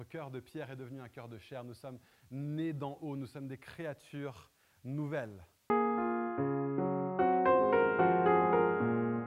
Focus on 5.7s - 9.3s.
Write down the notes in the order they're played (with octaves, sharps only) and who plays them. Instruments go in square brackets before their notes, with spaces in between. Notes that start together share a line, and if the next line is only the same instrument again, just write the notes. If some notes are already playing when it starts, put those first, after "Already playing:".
Already playing: [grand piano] A#3 [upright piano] G#4
[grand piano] F4
C#3
F#3
[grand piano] C4 [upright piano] F#4
[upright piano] C5
[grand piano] G#3
[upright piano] A#4
[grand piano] F3 [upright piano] F#4
[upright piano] G#4
[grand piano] G#3
[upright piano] A#4
[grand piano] A#2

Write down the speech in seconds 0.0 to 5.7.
cœur de pierre est devenu un cœur de chair. Nous sommes nés d'en haut. Nous sommes des créatures nouvelles.